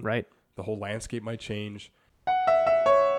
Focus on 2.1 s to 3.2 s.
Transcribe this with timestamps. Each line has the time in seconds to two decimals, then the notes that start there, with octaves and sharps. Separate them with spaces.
2.27 F#5
2.47 E5
2.66 E5
2.86 C#5